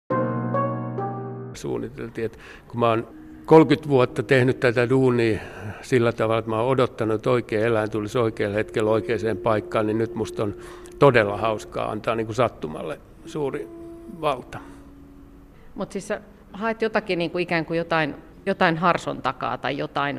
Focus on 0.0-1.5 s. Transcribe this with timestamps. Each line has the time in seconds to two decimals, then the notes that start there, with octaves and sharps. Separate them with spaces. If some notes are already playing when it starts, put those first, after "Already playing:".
0.10 B2 F#3 A#3 D#4 C5
0.54 C#5
0.98 G4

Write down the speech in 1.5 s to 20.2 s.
suunniteltiin. Et kun mä oon 30 vuotta tehnyt tätä duunia sillä tavalla, että mä oon odottanut, että oikea eläin tulisi oikealla hetkellä oikeaan paikkaan, niin nyt musta on todella hauskaa antaa niin kuin sattumalle suuri valta. Mutta siis sä haet jotakin niin kuin ikään kuin jotain jotain harson takaa tai jotain